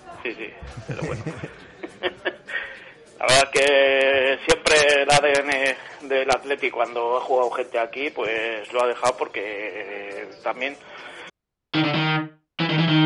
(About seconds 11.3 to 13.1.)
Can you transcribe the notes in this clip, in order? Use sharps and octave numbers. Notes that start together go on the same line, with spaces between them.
D#3
D3
D#3
E3
D#3
E3
D#3